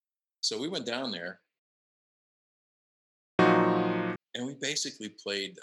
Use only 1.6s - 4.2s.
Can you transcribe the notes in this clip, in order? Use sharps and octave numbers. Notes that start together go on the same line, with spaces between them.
A#2 F3 F#3 D#4 F#4